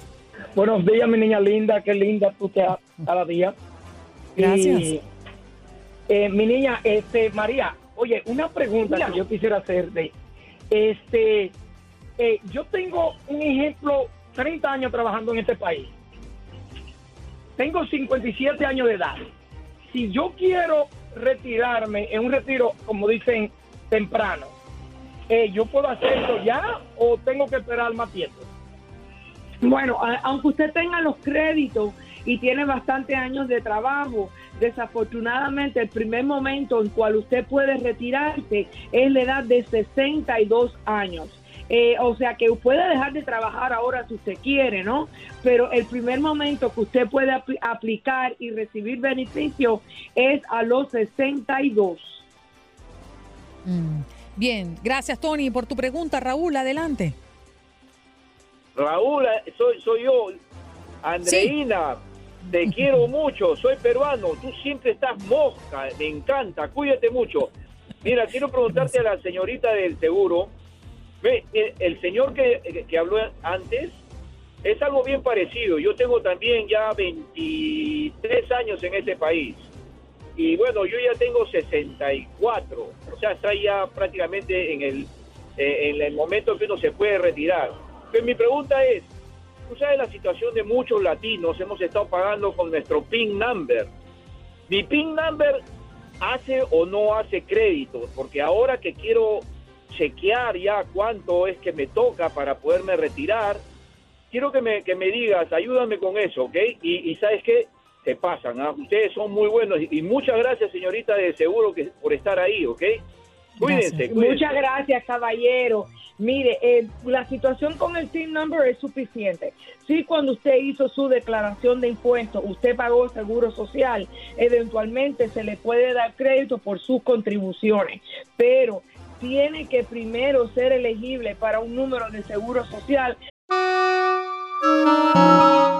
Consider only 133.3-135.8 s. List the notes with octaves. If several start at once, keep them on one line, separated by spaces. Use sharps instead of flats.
F#4 D6
D#4 C#5 E6
D4 A#5
F3 C#4
D#6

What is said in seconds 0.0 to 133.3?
Buenos días, mi niña linda. Qué linda tú te cada día. Gracias. eh, mi niña, este, María, oye, una pregunta que yo quisiera hacerte. Este, eh, yo tengo un ejemplo, 30 años trabajando en este país. Tengo 57 años de edad si yo quiero retirarme en un retiro, como dicen, temprano, eh, ¿yo puedo hacerlo ya o tengo que esperar más tiempo? Bueno, aunque usted tenga los créditos y tiene bastante años de trabajo, desafortunadamente el primer momento en cual usted puede retirarse es la edad de 62 años. Eh, o sea que puede dejar de trabajar ahora si usted quiere, ¿no? Pero el primer momento que usted puede apl aplicar y recibir beneficio es a los 62. Mm. Bien, gracias Tony por tu pregunta. Raúl, adelante. Raúl, eh, soy, soy yo. Andreina, te quiero mucho, soy peruano, tú siempre estás mosca, me encanta, cuídate mucho. Mira, quiero preguntarte a la señorita del seguro, el, señor que, que habló antes es algo bien parecido, yo tengo también ya 23 años en ese país y bueno, yo ya tengo 64, o sea, está ya prácticamente en el, eh, en el momento que uno se puede retirar. Pero mi pregunta es, tú sabes la situación de muchos latinos, hemos estado pagando con nuestro PIN number. Mi PIN number hace o no hace crédito, porque ahora que quiero chequear ya cuánto es que me toca para poderme retirar, quiero que me, que me digas, ayúdame con eso, ¿ok? Y, y sabes qué, se pasan, ¿ah? ustedes son muy buenos y muchas gracias señorita de seguro que por estar ahí, ¿ok? Cuídense, cuídense. Muchas gracias, caballero. Mire, eh, la situación con el team number es suficiente. Sí, cuando usted hizo su declaración de impuestos, usted pagó seguro social, eventualmente se le puede dar crédito por sus contribuciones, pero tiene que primero ser elegible para un número de seguro social